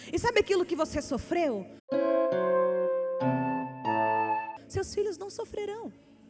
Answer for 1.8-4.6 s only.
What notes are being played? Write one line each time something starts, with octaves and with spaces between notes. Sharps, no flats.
C#4 E4 C5
F#3
E2 C3 A5
A2 A5 A#5